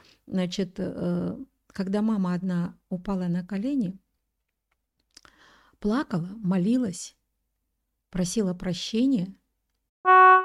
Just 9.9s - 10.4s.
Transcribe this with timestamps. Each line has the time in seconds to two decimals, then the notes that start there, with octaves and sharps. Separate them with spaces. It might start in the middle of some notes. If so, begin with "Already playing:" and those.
10.07 F#4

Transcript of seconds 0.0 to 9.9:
Значит, когда мама одна упала на колени, плакала, молилась, просила прощения,